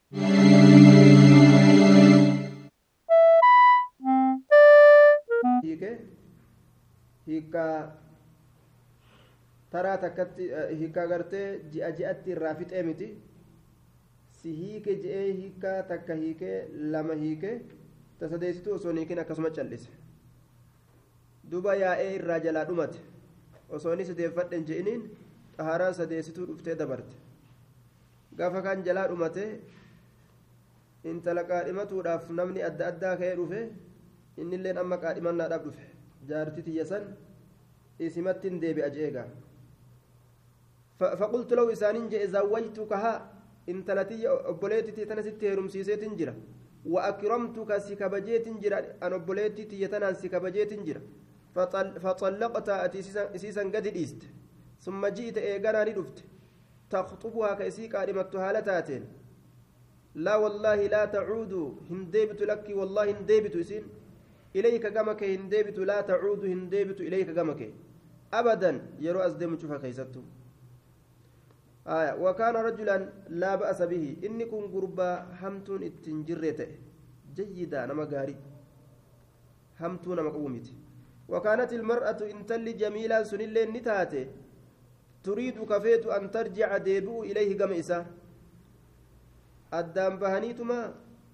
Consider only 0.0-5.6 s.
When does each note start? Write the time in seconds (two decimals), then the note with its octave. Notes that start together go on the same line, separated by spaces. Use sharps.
0.10 C#3 G3 D4 E5 C7
3.09 E5
3.42 B5
4.02 C4
4.52 D5
5.30 A#4
5.43 B3